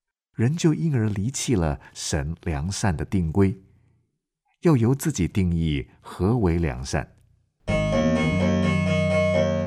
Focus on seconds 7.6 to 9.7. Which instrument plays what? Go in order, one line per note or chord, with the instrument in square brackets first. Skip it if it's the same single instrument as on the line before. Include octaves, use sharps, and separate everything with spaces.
[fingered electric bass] G#1 G#2 [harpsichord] D#3
[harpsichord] D#2
[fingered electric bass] E2
[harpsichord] D#3
[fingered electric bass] E2
F#2
[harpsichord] D#2
D#3
D#3
D#3
D#2